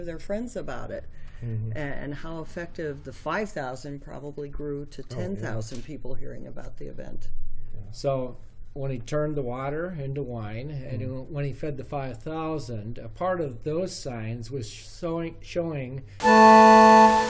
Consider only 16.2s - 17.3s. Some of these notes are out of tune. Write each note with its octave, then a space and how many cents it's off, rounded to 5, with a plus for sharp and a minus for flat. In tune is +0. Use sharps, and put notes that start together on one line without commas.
A3 +0 B4 +0 A5 +0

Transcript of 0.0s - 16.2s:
of their friends about it. Mm-hmm. A- And, how effective the 5,000 probably grew to 10,000 people hearing about the event. So when he turned the water into wine and mm-hmm. when he fed the 5,000, a part of those signs was showing, showing